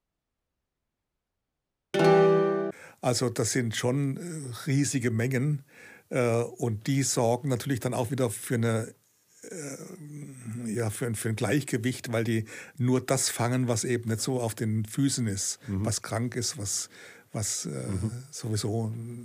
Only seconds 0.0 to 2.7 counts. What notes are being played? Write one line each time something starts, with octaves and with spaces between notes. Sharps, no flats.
G3
E3
G4